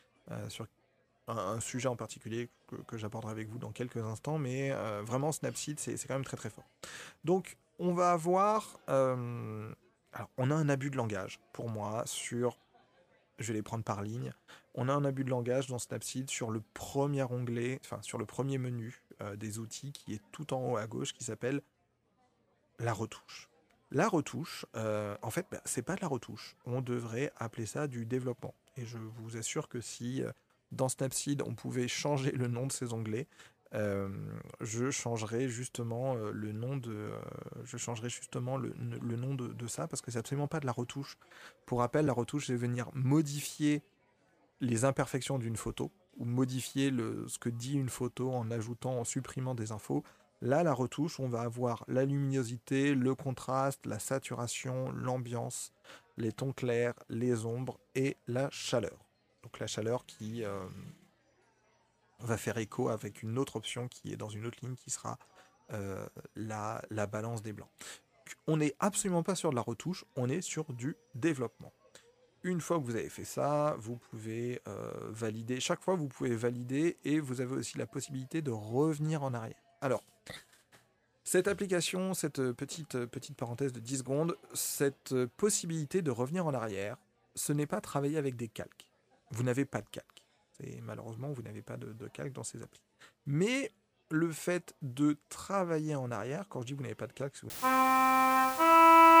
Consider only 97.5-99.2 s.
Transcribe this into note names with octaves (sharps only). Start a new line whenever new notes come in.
C4
E4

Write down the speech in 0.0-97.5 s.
euh, sur un, sujet en particulier que, j'aborderai avec vous dans quelques instants, mais euh, vraiment Snapseed, c'est quand même très très fort. Donc, on va avoir. alors, on a un abus de langage, pour moi, sur. Je vais les prendre par ligne. On a un abus de langage dans Snapseed sur le premier onglet, enfin, sur le premier menu des outils qui est tout en haut à gauche, qui s'appelle la retouche. La retouche, euh, en fait, bah, c'est pas de la retouche. On devrait appeler ça du développement. Et je vous assure que si euh, dans Snapseed on pouvait changer le nom de ces onglets, je changerai justement le nom de, je changerai justement le, nom de, ça parce que c'est absolument pas de la retouche. Pour rappel, la retouche, c'est venir modifier les imperfections d'une photo ou modifier ce que dit une photo en ajoutant, en supprimant des infos. Là, la retouche, on va avoir la luminosité, le contraste, la saturation, l'ambiance, les tons clairs, les ombres et la chaleur. Donc la chaleur qui euh, va faire écho avec une autre option qui est dans une autre ligne qui sera euh, la, la balance des blancs. On n'est absolument pas sur de la retouche, on est sur du développement. Une fois que vous avez fait ça, vous pouvez euh, valider. Chaque fois, vous pouvez valider et vous avez aussi la possibilité de revenir en arrière. Alors, cette application, cette petite, petite parenthèse de 10 secondes, cette possibilité de revenir en arrière, ce n'est pas travailler avec des calques. Vous n'avez pas de calque. Et malheureusement, vous n'avez pas de, de calque dans ces applis. Mais le fait de travailler en arrière, quand je dis vous n'avez pas de calque, vous